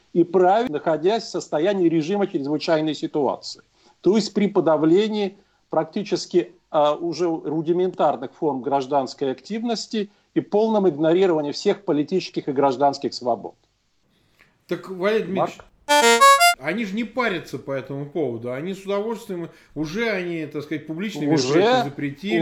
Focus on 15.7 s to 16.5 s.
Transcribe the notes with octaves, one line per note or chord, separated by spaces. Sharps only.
D4
A#3
C#5
F5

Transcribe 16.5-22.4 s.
они же не парятся по этому поводу. Они с удовольствием, уже они, так сказать, публичные уже, запретили.